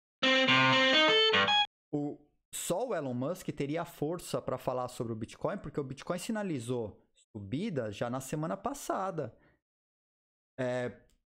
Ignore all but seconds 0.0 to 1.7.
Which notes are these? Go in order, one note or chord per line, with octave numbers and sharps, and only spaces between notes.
C4
C3
C4
D#4
A4
G2
G#5